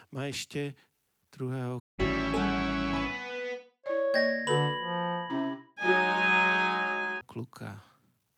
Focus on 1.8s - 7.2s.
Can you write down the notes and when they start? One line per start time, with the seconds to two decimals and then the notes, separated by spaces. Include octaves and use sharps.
2.00 A1 A2 D#3 G3 C#4 E4 F#4
2.34 G3 G#4 A4 F#5 G#5
2.93 B3 B4 G#5 C#6
3.86 E4 C#5 D5
4.14 A#3 D5 D#5 G#6 A#6
4.47 D3 F#4 A4 B4 B5 F#7
4.77 F3
5.30 C3 C#4 E4
5.81 F#3 G#3 D#4 G#5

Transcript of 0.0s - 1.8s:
má ještě druhého